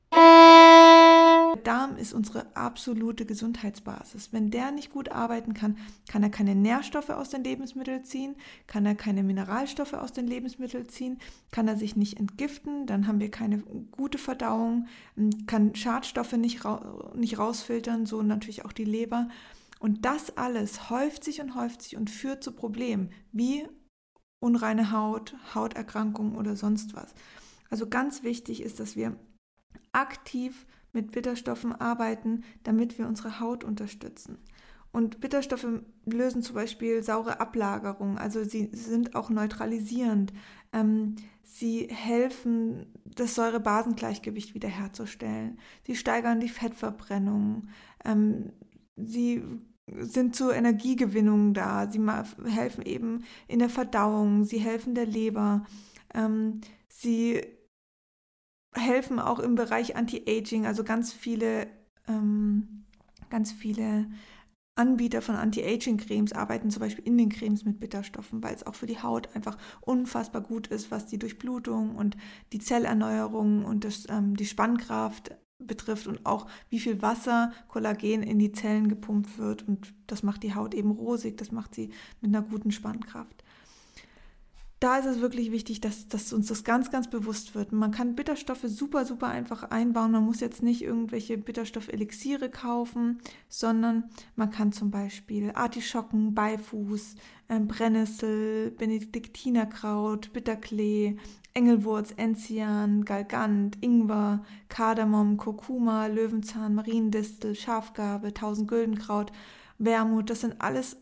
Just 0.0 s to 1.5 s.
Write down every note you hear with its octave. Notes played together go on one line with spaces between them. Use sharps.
E4